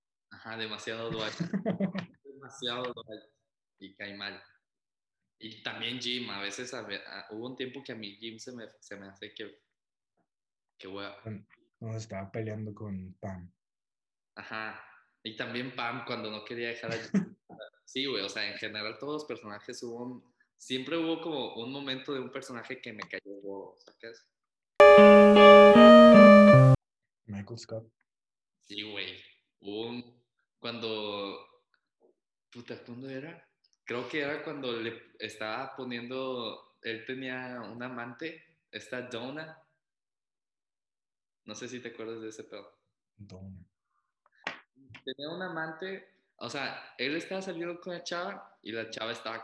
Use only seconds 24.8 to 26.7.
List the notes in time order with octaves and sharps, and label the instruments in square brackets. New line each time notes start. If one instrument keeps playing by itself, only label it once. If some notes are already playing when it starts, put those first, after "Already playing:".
Already playing: [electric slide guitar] G#4 [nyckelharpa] D5
[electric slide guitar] G#3
[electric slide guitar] G#4 [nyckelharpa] D5
[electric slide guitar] A#3 [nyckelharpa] D#5
[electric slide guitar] G#3 [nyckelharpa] D5
[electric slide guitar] C3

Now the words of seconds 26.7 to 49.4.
Michael Scott. Sí, güey. Hubo un, cuando, puta, ¿cuándo era? Creo que era cuando le estaba poniendo, él tenía un amante, esta Donna. No sé si te acuerdas de ese pedo. Don. Tenía un amante, o sea, él estaba saliendo con la chava y la chava estaba